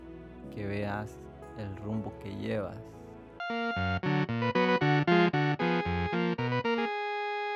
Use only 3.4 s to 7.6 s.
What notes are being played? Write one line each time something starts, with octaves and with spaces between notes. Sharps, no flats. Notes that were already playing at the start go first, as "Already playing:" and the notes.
Already playing: F5
A#3
F#2
D3 F#3
A#2
B4
F#3 B3 B4
B4
D3 F#4
F3 G#3 F4
D3 F#4
F3 B3 G#4
F2
F3 A#3
B2 A#4
B4
A#3 A#4
G#4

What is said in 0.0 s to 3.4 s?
que veas el rumbo que llevas.